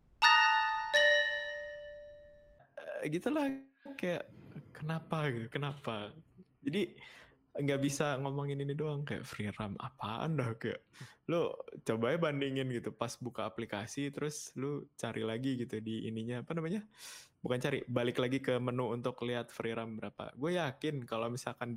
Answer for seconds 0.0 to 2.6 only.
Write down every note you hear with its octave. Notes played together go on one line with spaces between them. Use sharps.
A5 A#5 D#6 F#6 A6 A#6
D5 A6 A#6 F#7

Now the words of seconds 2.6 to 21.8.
uh, gitulah. Kayak kenapa gitu kenapa? Jadi nggak bisa ngomongin ini doang kayak free RAM apaan dah kayak lu coba ya bandingin gitu pas buka aplikasi terus lu cari lagi gitu di ininya apa namanya bukan cari balik lagi ke menu untuk lihat free RAM berapa gue yakin kalau misalkan